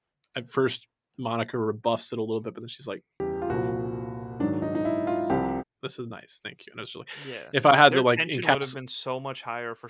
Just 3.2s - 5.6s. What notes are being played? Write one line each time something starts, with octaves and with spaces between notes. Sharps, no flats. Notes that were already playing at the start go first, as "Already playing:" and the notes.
Already playing: E2 C#3 E3 G3 G4
F4
C2 A#2 F3 F#4
G#2 D#3 F#3 D4
D#4
D#4
E4
F4
C2 C3 F3 G4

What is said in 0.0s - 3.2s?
at first Monica rebuffs it a little bit but then she's like